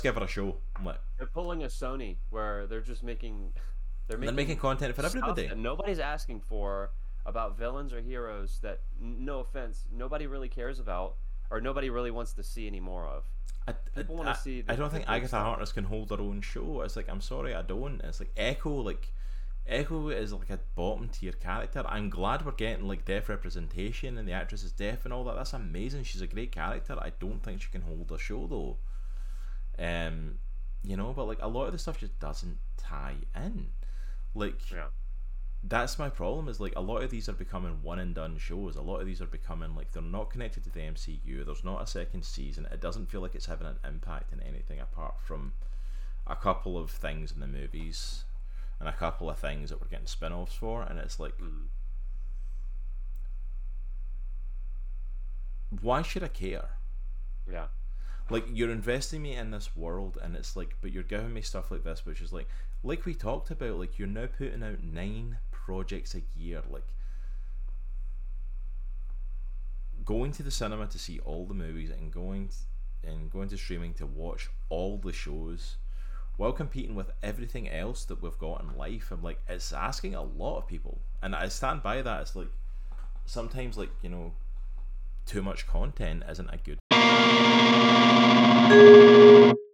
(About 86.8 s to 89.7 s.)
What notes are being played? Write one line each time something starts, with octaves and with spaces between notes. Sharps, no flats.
B2 A#3
G#4